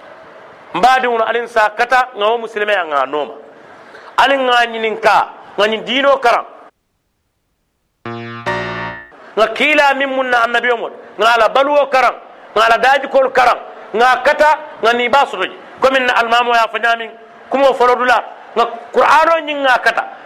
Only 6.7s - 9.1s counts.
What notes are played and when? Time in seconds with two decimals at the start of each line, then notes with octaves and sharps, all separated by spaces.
8.05 A#2
8.46 A#1 F#4 D5 A#5 A6 A#6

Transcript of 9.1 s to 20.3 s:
nga kiila min munna annabi o mol nga ala baluwo karan ala dajikol karan nga kata nga ni ba sotoji komin na almamo ya fañamin kumo folodula nga qur'an o ñin nga kata